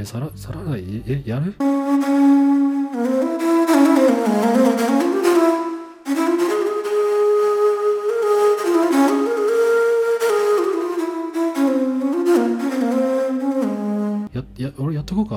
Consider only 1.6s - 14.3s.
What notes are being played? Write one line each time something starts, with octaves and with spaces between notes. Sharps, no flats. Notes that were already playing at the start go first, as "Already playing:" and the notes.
Already playing: C#4
C#4
A#3
C4
E4
E4
E4
C#4
E4
C4
A#3
G#3
A#3
C4
A#3
A#3
C#4
F4
G4
F4
E4
C#4
E4
F4
F4
G#4
G4
G#4
G#4
A#4
G#4
G#4
F4
E4
F4
C#4
G#4
A#4
G#4
A#4
A#4
G#4
F4
G4
E4
F4
E4
E4
C#4
C4
C#4
F4
F4
A#3
C#4
C4
A#3
C4
C#4
C4
G#3